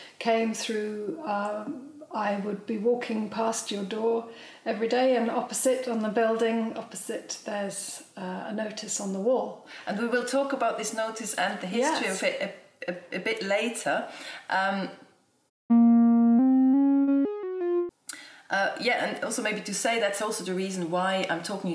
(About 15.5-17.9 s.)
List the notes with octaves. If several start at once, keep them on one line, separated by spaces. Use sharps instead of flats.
A#3
C4
C#4
C#4
G#4
F#4
F4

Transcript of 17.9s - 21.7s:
uh, yeah, and also maybe to say that's also the reason why I'm talking to